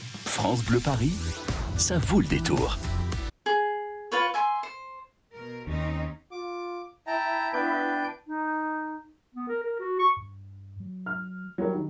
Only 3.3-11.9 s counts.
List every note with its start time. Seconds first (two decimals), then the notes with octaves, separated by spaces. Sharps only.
3.46 G#4
4.12 F4 B4 C#5
4.34 E5 G#5 C6
4.63 C5
5.34 B2 A#4
5.67 D#2 C4 C#4 D#4
6.31 F4 D6
7.07 E4 E5 G5 A5 A#5
7.53 B3 D4 B4 G5 G6
8.27 D#4
9.35 B3
9.48 A#4
9.63 A#4
9.79 F#4
9.99 C#6
10.17 G2
10.80 F#3
11.06 F6
11.58 F#3 G3 A#4
11.74 D#3